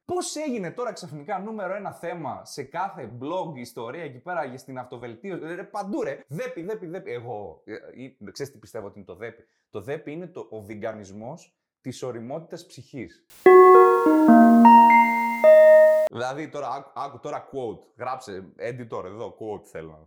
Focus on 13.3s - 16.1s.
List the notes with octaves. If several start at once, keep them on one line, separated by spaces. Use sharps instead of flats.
F#4
A#4
D#4
A#3
A#5
C7
D#5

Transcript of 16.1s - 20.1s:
Δηλαδή, τώρα, άκου, άκου τώρα quote. Γράψε, editor εδώ, quote θέλω.